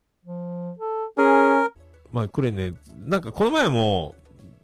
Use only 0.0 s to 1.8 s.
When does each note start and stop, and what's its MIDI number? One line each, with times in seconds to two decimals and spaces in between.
0.25 0.72 53
0.79 1.05 69
1.18 1.63 61
1.18 1.54 68
1.18 1.66 70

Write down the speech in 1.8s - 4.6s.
まあ、これね、なんかこの前も、